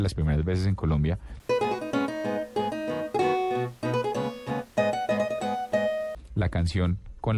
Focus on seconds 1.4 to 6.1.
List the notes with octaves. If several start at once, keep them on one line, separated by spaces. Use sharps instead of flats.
B4
G#2 G#3 B3 G#4
F#4
D#4
G#2 G#3 B3 C#4
D#4
G#2 G#3 B3
G#2 G#3 B3 G#4
D#4
F#2 D#3 B3
G#4
F#2 D#3 B3 F#4
B2 B3
B2 B3 D#4
B4
G#4
D#2 C#3 G#3 B3 C#5
D#2 C#3 G#3 B3
G#2 G#3 B3 D#5
F#5
G#2 G#3 B3 D#5
D#5
D#5
G#2 G#3 B3 F#5
G#2 G#3 B3 D#5